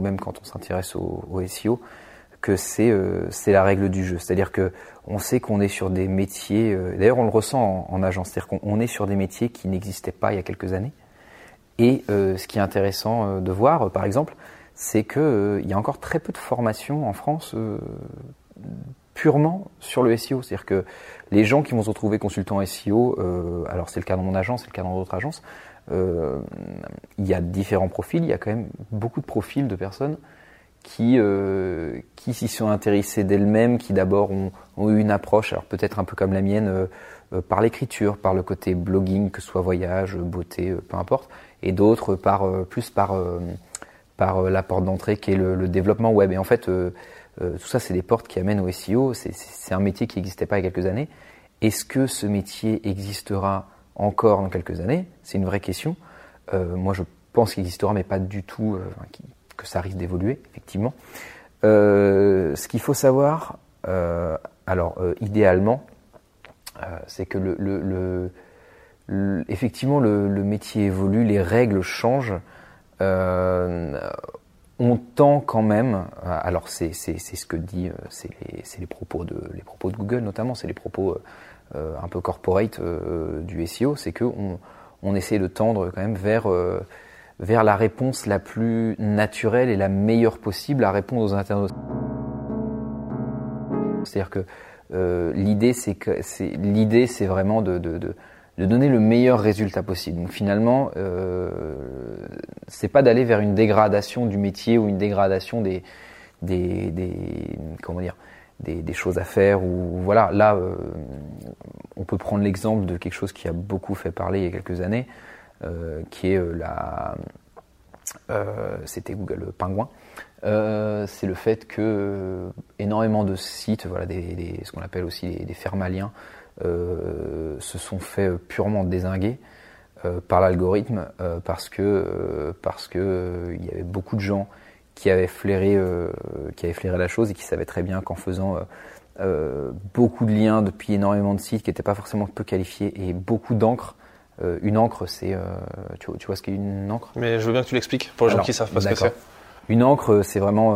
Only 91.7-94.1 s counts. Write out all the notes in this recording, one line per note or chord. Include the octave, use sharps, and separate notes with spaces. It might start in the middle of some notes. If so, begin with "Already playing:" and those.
Already playing: C#2 B2 A3
C#2 B2 A3
C#2 B2 A3
C#2 B2 A3
C#3 F#3 A3 D#4 G#4